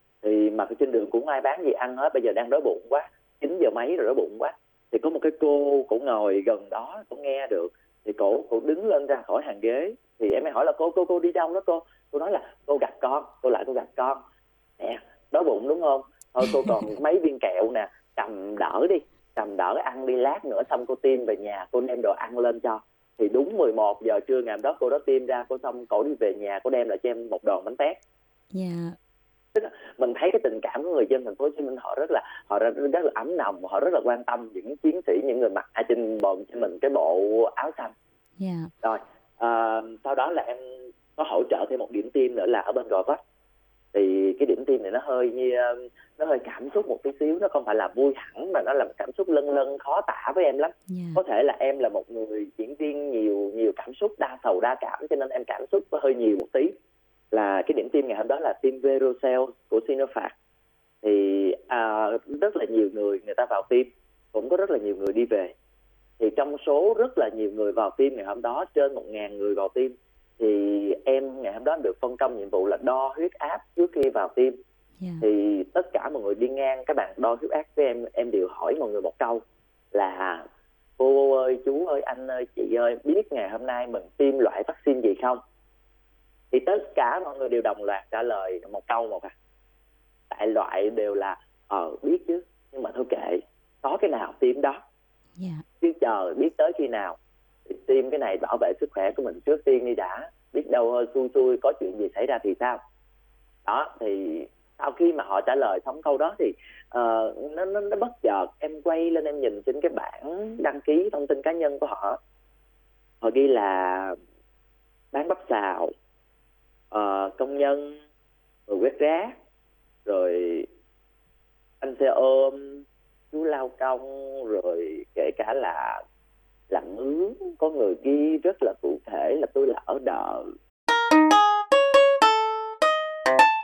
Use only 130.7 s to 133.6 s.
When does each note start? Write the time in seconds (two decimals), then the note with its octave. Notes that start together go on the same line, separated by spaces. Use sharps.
130.88 A#4
131.11 D#4
131.31 G#4
131.72 C#5
131.94 C#5
132.22 A4
132.82 D#5
133.26 C3
133.39 A5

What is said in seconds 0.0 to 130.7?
Thì mà trên đường cũng ai bán gì ăn hết bây giờ đang đói bụng quá chín giờ mấy rồi đói bụng quá. Thì có một cái cô cũng ngồi gần đó cũng nghe được. Thì cổ cổ đứng lên ra khỏi hàng ghế thì em mới hỏi là cô cô cô đi đâu đó cô? Cô nói là cô gặp con cô lại cô gặp con. Nè đói bụng đúng không thôi cô còn mấy viên kẹo nè cầm đỡ đi cầm đỡ ăn đi lát nữa xong cô tiêm về nhà cô đem đồ ăn lên cho. Thì đúng 11 giờ trưa ngày hôm đó cô đó tiêm ra cô xong cổ đi về nhà cô đem lại cho em một đòn bánh tét. Dạ. Yeah mình thấy cái tình cảm của người dân thành phố Hồ Chí Minh họ rất là họ rất, rất là ấm nồng họ rất là quan tâm những chiến sĩ những người mặc trên bồn cho mình cái bộ áo xanh. Yeah. rồi à, sau đó là em có hỗ trợ thêm một điểm tiêm nữa là ở bên gò vấp thì cái điểm tiêm này nó hơi như nó hơi cảm xúc một tí xíu nó không phải là vui hẳn mà nó là một cảm xúc lân lân khó tả với em lắm. Yeah. có thể là em là một người diễn viên nhiều nhiều cảm xúc đa sầu đa cảm cho nên em cảm xúc hơi nhiều một tí. Là cái điểm tiêm ngày hôm đó là tiêm Verocell của Sinovac thì à, rất là nhiều người người ta vào tiêm cũng có rất là nhiều người đi về. Thì trong số rất là nhiều người vào tiêm ngày hôm đó trên một ngàn người vào tiêm thì em ngày hôm đó được phân công nhiệm vụ là đo huyết áp trước khi vào tiêm yeah. thì tất cả mọi người đi ngang các bạn đo huyết áp với em em đều hỏi mọi người một câu là cô ơi chú ơi anh ơi chị ơi biết ngày hôm nay mình tiêm loại vaccine gì không thì tất cả mọi người đều đồng loạt trả lời một câu một à đại loại đều là ờ biết chứ nhưng mà thôi kệ có cái nào tiêm đó yeah. Dạ. chứ chờ biết tới khi nào thì tiêm cái này bảo vệ sức khỏe của mình trước tiên đi đã. Biết đâu hơi xui xui có chuyện gì xảy ra thì sao? Đó thì sau khi mà họ trả lời xong câu đó thì uh, nó, nó nó bất chợt em quay lên em nhìn trên cái bảng đăng ký thông tin cá nhân của họ. Họ ghi là bán bắp xào uh, công nhân người quét rác rồi anh xe ôm chú lao công rồi kể cả là làm mướn có người ghi rất là cụ thể là tôi là ở đợ yeah.